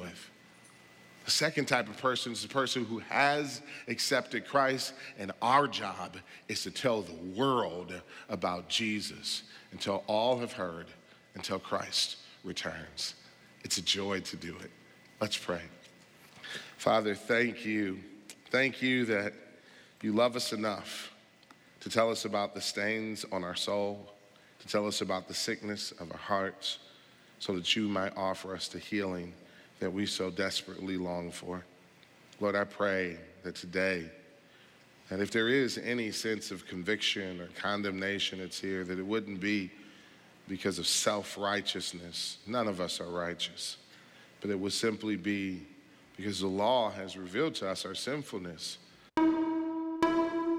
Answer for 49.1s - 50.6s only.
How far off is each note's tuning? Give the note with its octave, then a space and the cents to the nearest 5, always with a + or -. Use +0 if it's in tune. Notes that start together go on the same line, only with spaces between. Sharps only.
E4 -30
E4 +25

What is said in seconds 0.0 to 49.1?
with. The second type of person is the person who has accepted Christ, and our job is to tell the world about Jesus until all have heard, until Christ returns. It's a joy to do it. Let's pray. Father, thank you. Thank you that you love us enough to tell us about the stains on our soul, tell us about the sickness of our hearts, so that you might offer us the healing that we so desperately long for. Lord, I pray that today, that if there is any sense of conviction or condemnation that's here, that it wouldn't be because of self righteousness. None of us are righteous, but it would simply be because the law has revealed to us our sinfulness.